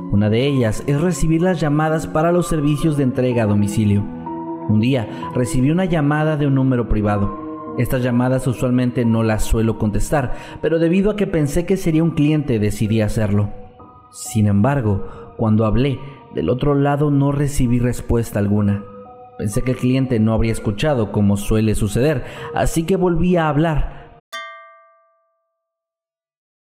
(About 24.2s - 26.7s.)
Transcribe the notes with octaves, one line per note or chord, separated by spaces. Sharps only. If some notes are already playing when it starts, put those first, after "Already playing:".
E5 D6 G6 A#6 C7 G7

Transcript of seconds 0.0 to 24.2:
Una de ellas es recibir las llamadas para los servicios de entrega a domicilio. Un día recibí una llamada de un número privado. Estas llamadas usualmente no las suelo contestar, pero debido a que pensé que sería un cliente decidí hacerlo. Sin embargo, cuando hablé, del otro lado no recibí respuesta alguna. Pensé que el cliente no habría escuchado como suele suceder, así que volví a hablar,